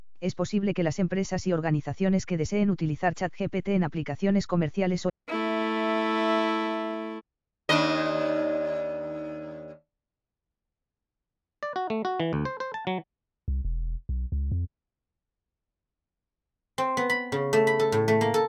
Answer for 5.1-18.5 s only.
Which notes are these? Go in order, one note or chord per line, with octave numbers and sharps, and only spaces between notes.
A3 E4
D#2 D4 D#5
D5
F#4
A3
F#4
E3
D2
C5
C5
A5
F#3
C2
E1
B1
C#2
F2
C4
B3
B5
C#3
A3
B5
A4
A2
A3
A#3
A4